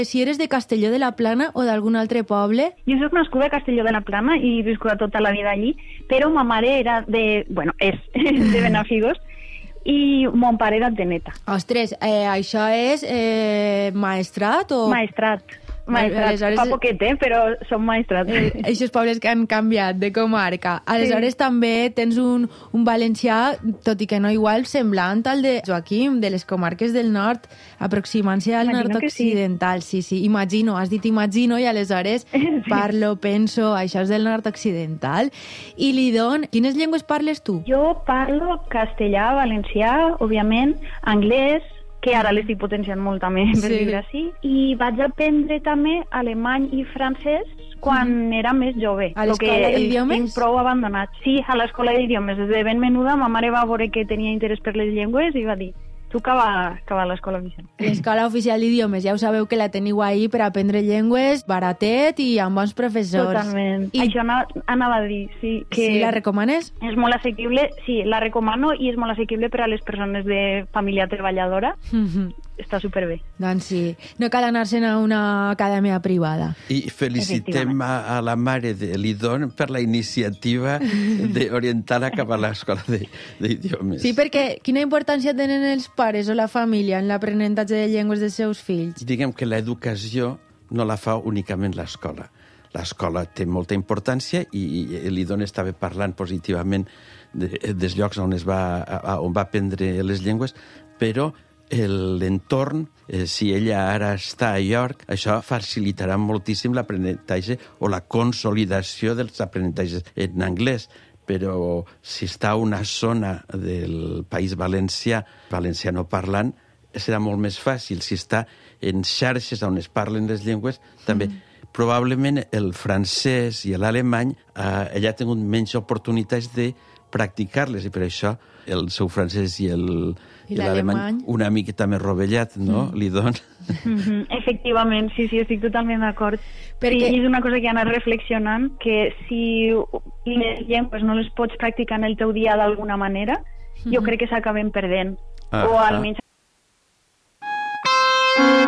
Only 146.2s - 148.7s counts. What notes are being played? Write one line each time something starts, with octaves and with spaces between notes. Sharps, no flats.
G#5
C5 E6
B3 C#4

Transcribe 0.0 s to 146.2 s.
si eres de Castelló de la Plana o d'algun altre poble. Jo soc nascuda a Castelló de la Plana i he viscut tota la vida allí, però ma mare era de... bueno, és de Benafigos i mon pare era de Neta. Ostres, eh, això és eh, maestrat o... Maestrat. Maestrat. aleshores- Fa poquet, eh? però som maestrat. Eh, Eixos pobles que han canviat de comarca. Aleshores Sí. també tens un, un valencià, tot i que no igual, semblant al de Joaquim, de les comarques del nord, aproximant-se al Imagino nord que sí. occidental. Sí. sí, Imagino, has dit imagino i aleshores Sí. parlo, penso, això és del nord occidental. I Lidon, quines llengües parles tu? Jo parlo castellà, valencià, òbviament, anglès, que ara l'estic potenciant molt també per Sí. viure així, i vaig aprendre també alemany i francès quan era més jove. A l'escola d'idiomes? Tinc prou abandonat. Sí, a l'escola d'idiomes. Des de ben menuda, ma mare va veure que tenia interès per les llengües i va dir tu acaba, acaba a l'escola Vicent. L'escola oficial d'idiomes, ja ho sabeu que la teniu ahí per aprendre llengües, baratet i amb bons professors. Totalment. I Això anava, anava a dir, sí. Que sí, la recomanes? és molt assequible, sí, la recomano i és molt assequible per a les persones de família treballadora. Mhm. Està superbé. Doncs sí, no cal anar-se'n a una acadèmia privada. I felicitem a, a la mare de l'Idon per la iniciativa d'orientar-la cap a l'escola de- d'idiomes. Sí, perquè quina importància tenen els pares o la família en l'aprenentatge de llengües dels seus fills? Diguem que l'educació no la fa únicament l'escola. L'escola té molta importància i, i l'Idon estava parlant positivament de, dels llocs on, es va, a, on va aprendre les llengües, però l'entorn, eh, si ella ara està a York, això facilitarà moltíssim l'aprenentatge o la consolidació dels aprenentatges en anglès però si està a una zona del País Valencià, valenciano parlant, serà molt més fàcil. Si està en xarxes on es parlen les llengües, també. Mm. Probablement el francès i l'alemany eh, ella ha tingut menys oportunitats de practicar-les i per això el seu francès i el- I i l'alemany una miqueta més rovellat, no? Mm. Li dona... Mhm, Efectivament, sí, sí, estic totalment d'acord. Perquè- Sí, és una cosa que he anat reflexionant, que si les llengües no les pots practicar en el teu dia d'alguna manera, jo crec que s'acaben perdent. Ah, o ah. almenys